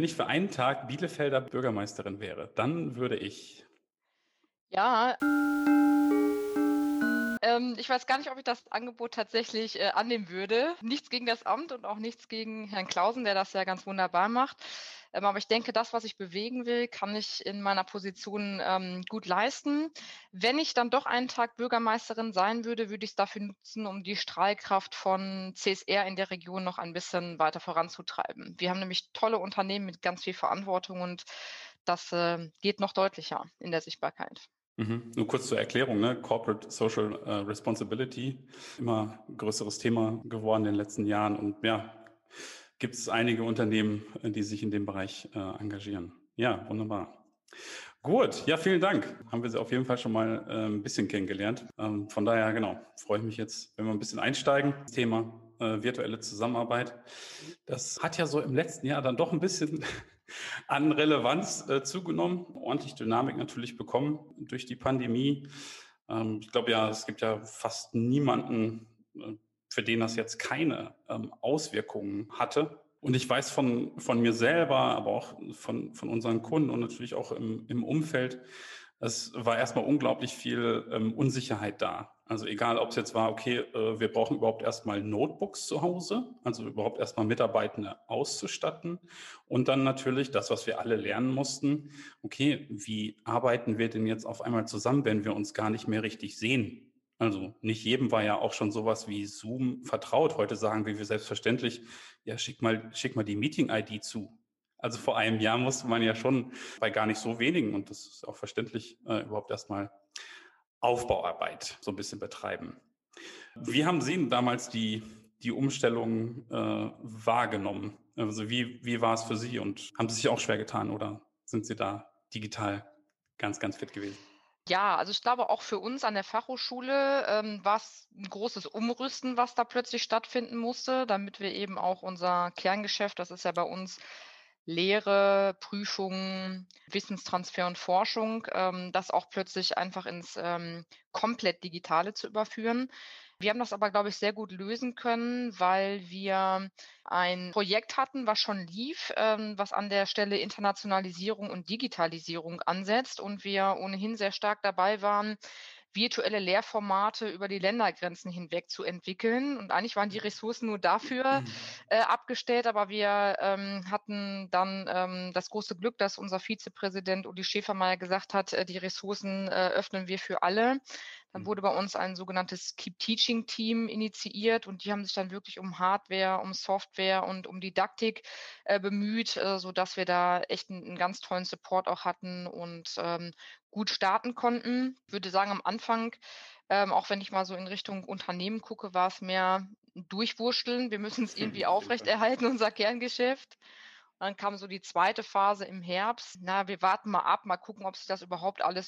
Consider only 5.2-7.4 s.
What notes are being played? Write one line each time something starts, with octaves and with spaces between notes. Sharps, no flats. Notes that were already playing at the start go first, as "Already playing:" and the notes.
D4 F6
D4
G#4
D4
A#3 F#6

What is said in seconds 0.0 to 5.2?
ich für einen Tag Bielefelder Bürgermeisterin wäre, dann würde ich. Ja,